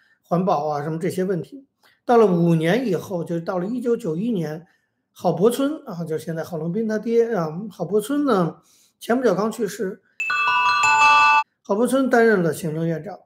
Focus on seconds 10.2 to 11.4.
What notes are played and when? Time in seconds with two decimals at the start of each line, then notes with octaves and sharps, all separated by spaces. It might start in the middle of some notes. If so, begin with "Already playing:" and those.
Already playing: E7
10.30 D6 F#6
10.48 B5
10.65 D6 F#6
10.83 A5 E7
11.01 D6 F#6
11.19 A5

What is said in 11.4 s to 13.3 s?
郝柏村担任了行政院长。